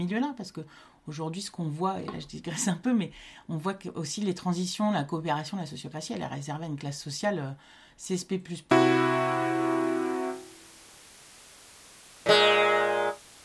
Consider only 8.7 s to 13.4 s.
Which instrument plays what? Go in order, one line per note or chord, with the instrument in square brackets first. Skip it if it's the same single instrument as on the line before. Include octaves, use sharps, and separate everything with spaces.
[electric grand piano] C3 E4 F#4
[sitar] A#2 G#3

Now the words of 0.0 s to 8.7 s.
milieux-là, parce que aujourd'hui, ce qu'on voit, et là je digresse un peu, mais on voit que aussi les transitions, la coopération, la sociocratie, elle est réservée à une classe sociale euh, CSP++,